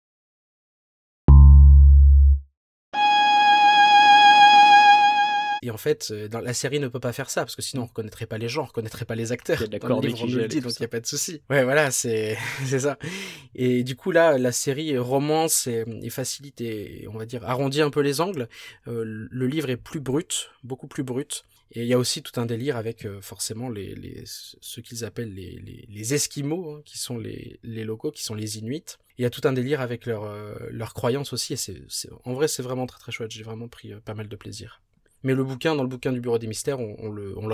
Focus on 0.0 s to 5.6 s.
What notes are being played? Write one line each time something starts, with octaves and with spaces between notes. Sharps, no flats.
C#2
G#5 G#6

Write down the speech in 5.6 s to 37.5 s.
Et en fait, euh, dans la série ne peut pas faire ça parce que sinon on reconnaîtrait pas les gens, on reconnaîtrait pas les acteurs. Il y a Dans le livre, on le dit, donc il y a pas de souci. Ouais, voilà, c'est c'est ça. Et du coup là, la série romance et, et facilite et on va dire arrondit un peu les angles. Euh, le livre est plus brut, beaucoup plus brut. Et il y a aussi tout un délire avec euh, forcément les, les ce qu'ils appellent les, les, les Esquimaux, hein, qui sont les, les locaux, qui sont les Inuits. Il y a tout un délire avec leur euh, leurs croyances aussi. Et c'est en vrai c'est vraiment très très chouette. J'ai vraiment pris euh, pas mal de plaisir. Mais le bouquin, dans le bouquin du Bureau des Mystères, on, on le, on le